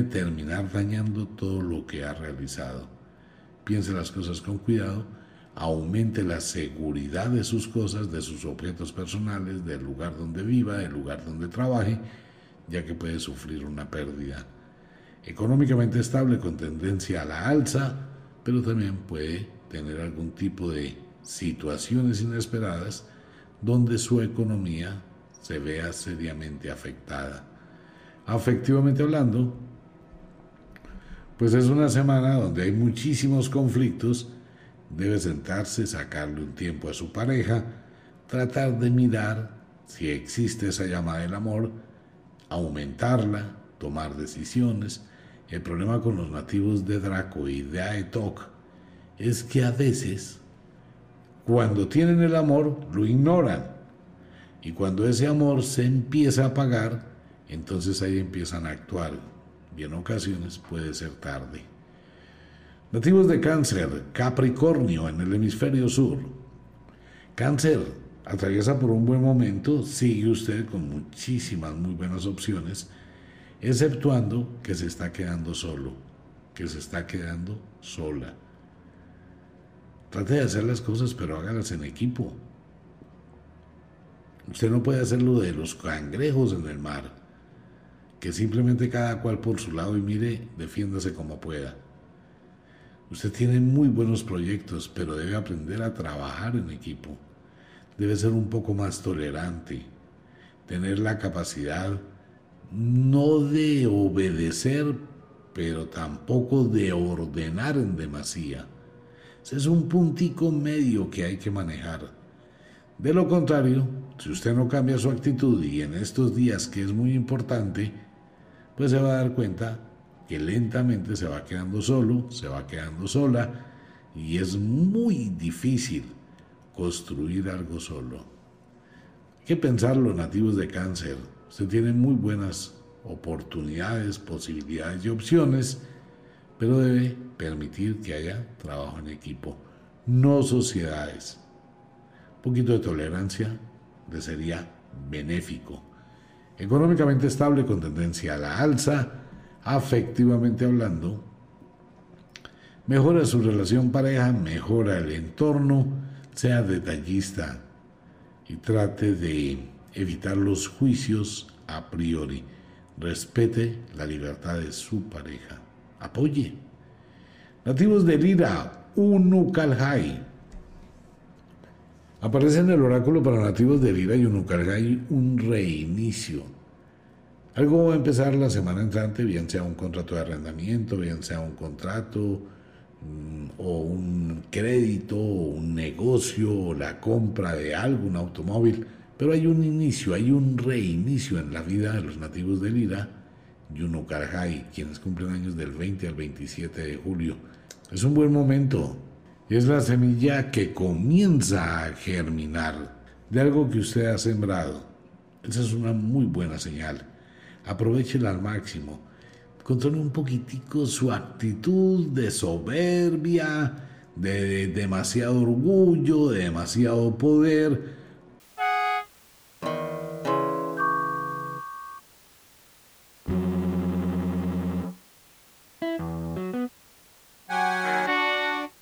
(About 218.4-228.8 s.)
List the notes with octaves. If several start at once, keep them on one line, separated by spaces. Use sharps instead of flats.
G#4 F#5
E2 D#3
C#3 E3 C#5 D5 C6
C#6 D6 G6
F2 F#3
E4
E2
F#3
B3
F#3 G4 F#5 G#5
D#2
D4 F#4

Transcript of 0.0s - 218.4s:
terminar dañando todo lo que ha realizado. Piense las cosas con cuidado, aumente la seguridad de sus cosas, de sus objetos personales, del lugar donde viva, del lugar donde trabaje, ya que puede sufrir una pérdida económicamente estable con tendencia a la alza, pero también puede tener algún tipo de situaciones inesperadas donde su economía se vea seriamente afectada. Afectivamente hablando, pues es una semana donde hay muchísimos conflictos, debe sentarse, sacarle un tiempo a su pareja, tratar de mirar si existe esa llama del amor, aumentarla, tomar decisiones. El problema con los nativos de Draco y de Aetok es que a veces, cuando tienen el amor, lo ignoran. Y cuando ese amor se empieza a apagar, entonces ahí empiezan a actuar. Y en ocasiones puede ser tarde. Nativos de cáncer, Capricornio en el hemisferio sur. Cáncer, atraviesa por un buen momento, sigue usted con muchísimas muy buenas opciones, exceptuando que se está quedando solo, que se está quedando sola. Trate de hacer las cosas, pero hágalas en equipo. Usted no puede hacer lo de los cangrejos en el mar, que simplemente cada cual por su lado y mire, defiéndase como pueda. Usted tiene muy buenos proyectos, pero debe aprender a trabajar en equipo debe ser un poco más tolerante, tener la capacidad no de obedecer, pero tampoco de ordenar en demasía. Ese es un puntico medio que hay que manejar. De lo contrario, si usted no cambia su actitud y en estos días que es muy importante, pues se va a dar cuenta que lentamente se va quedando solo, se va quedando sola y es muy difícil construir algo solo. Hay que pensar los nativos de cáncer. Usted tiene muy buenas oportunidades, posibilidades y opciones, pero debe permitir que haya trabajo en equipo, no sociedades. Un poquito de tolerancia le sería benéfico. Económicamente estable con tendencia a la alza, afectivamente hablando, mejora su relación pareja, mejora el entorno, sea detallista y trate de evitar los juicios a priori. Respete la libertad de su pareja. Apoye. Nativos de Lira, Unukalhai. Aparece en el oráculo para nativos de Lira y Unukalhai un reinicio. Algo va a empezar la semana entrante, bien sea un contrato de arrendamiento, bien sea un contrato Mm, o un crédito, o un negocio, o la compra de algo, un automóvil, pero hay un inicio, hay un reinicio en la vida de los nativos del Ira, Yuno Karjai, quienes cumplen años del 20 al 27 de julio. Es un buen momento, es la semilla que comienza a germinar de algo que usted ha sembrado. Esa es una muy buena señal. Aprovechela al máximo controle un poquitico su actitud de soberbia, de demasiado orgullo, de demasiado poder.